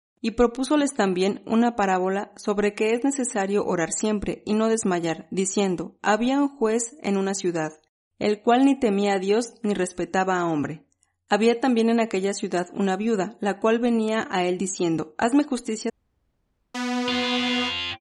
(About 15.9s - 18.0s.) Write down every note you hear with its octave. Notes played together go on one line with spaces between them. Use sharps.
B3
C4 F4